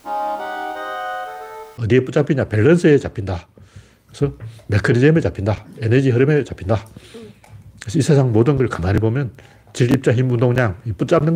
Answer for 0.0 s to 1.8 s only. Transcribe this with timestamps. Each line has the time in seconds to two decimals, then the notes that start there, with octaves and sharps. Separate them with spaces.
0.05 G#3 C#4 D#4 F4
0.39 D#4 G4 F#5
0.75 C5 D#5 F#5
1.26 A4
1.40 A4